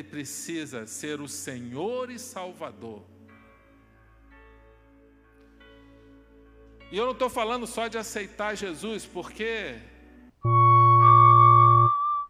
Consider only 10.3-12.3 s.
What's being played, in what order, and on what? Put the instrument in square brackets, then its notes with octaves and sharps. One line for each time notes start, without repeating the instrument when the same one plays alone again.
[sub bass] A#2 [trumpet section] C#6
[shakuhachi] D6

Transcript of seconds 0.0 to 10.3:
precisa ser o Senhor e Salvador. E eu não estou falando só de aceitar Jesus, porque